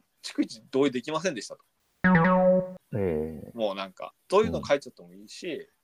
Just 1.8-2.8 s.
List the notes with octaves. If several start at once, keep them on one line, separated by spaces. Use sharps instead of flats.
F#3
E3
F#3